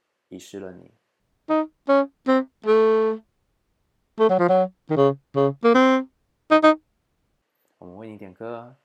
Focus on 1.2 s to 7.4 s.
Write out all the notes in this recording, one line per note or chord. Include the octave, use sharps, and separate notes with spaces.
D#4
C#4
C4
A3
A3
F#3
F3
F#3
D#3
C#3
C#3
A#3
C4
D#4
D#4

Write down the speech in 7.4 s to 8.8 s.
我们为你点歌。